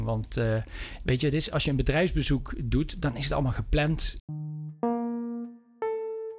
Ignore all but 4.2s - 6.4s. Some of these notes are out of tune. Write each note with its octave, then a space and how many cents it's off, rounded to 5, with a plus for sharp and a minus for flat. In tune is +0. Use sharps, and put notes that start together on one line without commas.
D#3 -40
A#3 +20
A4 +15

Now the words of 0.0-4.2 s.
Want weet je, dit als je een bedrijfsbezoek doet, dan is het allemaal gepland.